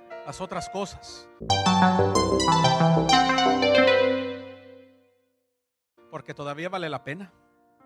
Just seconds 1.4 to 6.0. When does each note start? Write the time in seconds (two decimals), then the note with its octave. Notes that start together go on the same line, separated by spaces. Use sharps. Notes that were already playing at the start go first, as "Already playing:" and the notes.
Already playing: A1
1.49 G2 G5
1.66 F#3 A5
1.82 F#3
1.99 G2
2.15 C2 C6
2.32 C2
2.40 B5
2.48 E3 A5
2.64 C3 G5
2.80 E3
2.97 C2
3.09 G5
3.13 C4 F#5
3.29 C4
3.38 F#5
3.46 G2
3.62 G2 D5
3.75 C5
3.78 C4
3.87 B4